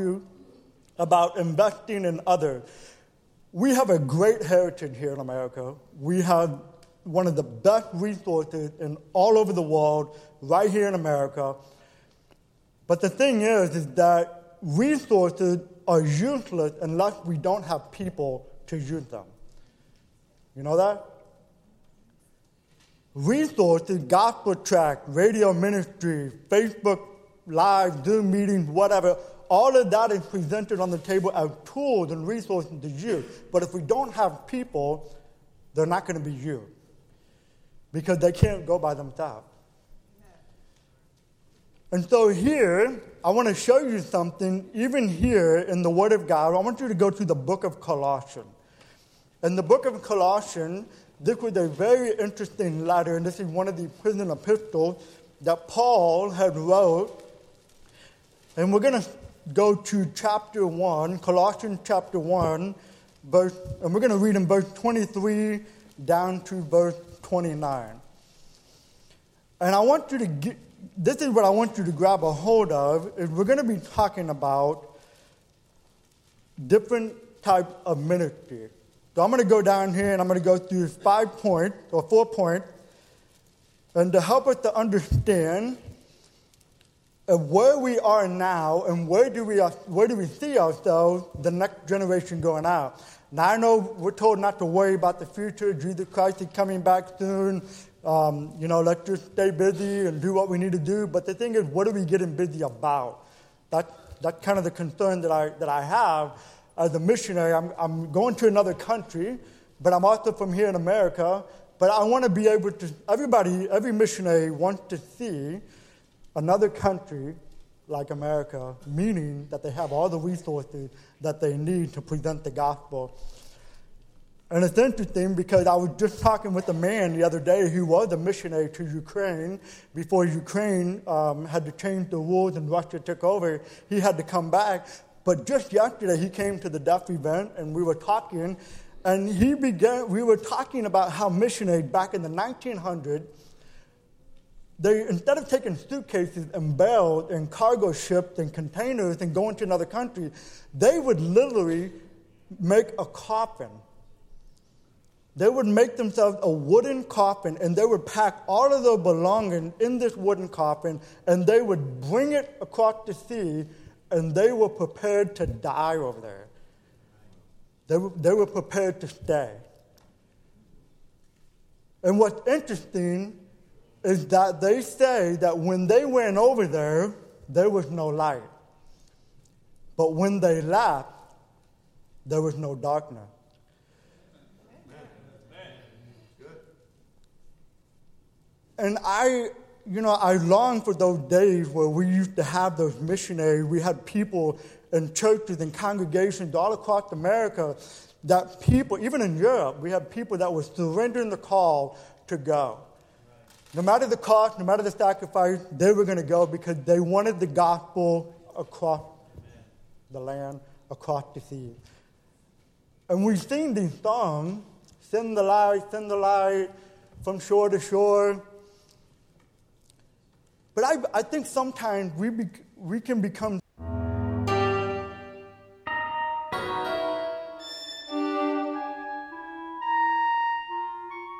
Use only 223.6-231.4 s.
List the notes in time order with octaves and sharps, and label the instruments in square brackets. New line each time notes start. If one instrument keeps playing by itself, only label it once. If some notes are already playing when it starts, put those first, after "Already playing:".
[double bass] E2 G#2
[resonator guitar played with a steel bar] G3 G4
[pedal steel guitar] D#5 A#5
[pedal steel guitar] D#4 B4 [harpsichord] F#4 A#4 C#5
[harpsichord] E4 A#4
[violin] A6
D4 G4
[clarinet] G#5
E4
A#5
F4
C#6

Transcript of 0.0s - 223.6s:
you about investing in others. We have a great heritage here in America. We have one of the best resources in all over the world, right here in America. But the thing is, is that resources are useless unless we don't have people to use them. You know that? Resources, gospel track, radio ministry, Facebook live, Zoom meetings, whatever, all of that is presented on the table as tools and resources to you. But if we don't have people, they're not going to be you because they can't go by themselves. And so here, I want to show you something, even here in the Word of God. I want you to go to the book of Colossians. In the book of Colossians, this was a very interesting letter, and this is one of the prison epistles that Paul had wrote and we're going to go to chapter 1, Colossians chapter 1, verse, and we're going to read in verse 23 down to verse 29. And I want you to get, this is what I want you to grab a hold of, is we're going to be talking about different types of ministry. So I'm going to go down here and I'm going to go through five points or four points. And to help us to understand of where we are now and where do we, where do we see ourselves, the next generation going out. Now, I know we're told not to worry about the future. Jesus Christ is coming back soon. Um, you know, let's just stay busy and do what we need to do. But the thing is, what are we getting busy about? That, that's kind of the concern that I, that I have as a missionary. I'm, I'm going to another country, but I'm also from here in America. But I want to be able to, everybody, every missionary wants to see another country like America, meaning that they have all the resources that they need to present the gospel. And it's interesting because I was just talking with a man the other day who was a missionary to Ukraine before Ukraine um, had to change the rules and Russia took over. He had to come back. But just yesterday, he came to the deaf event and we were talking. And he began, we were talking about how missionaries back in the 1900s, they, instead of taking suitcases and bales and cargo ships and containers and going to another country, they would literally make a coffin they would make themselves a wooden coffin and they would pack all of their belongings in this wooden coffin and they would bring it across the sea and they were prepared to die over there. They were, they were prepared to stay. And what's interesting is that they say that when they went over there, there was no light. But when they left, there was no darkness. And I, you know, I long for those days where we used to have those missionaries. We had people in churches and congregations all across America that people, even in Europe, we had people that were surrendering the call to go. No matter the cost, no matter the sacrifice, they were going to go because they wanted the gospel across the land, across the sea. And we've seen these songs send the light, send the light from shore to shore. But I, I think sometimes we, be, we can become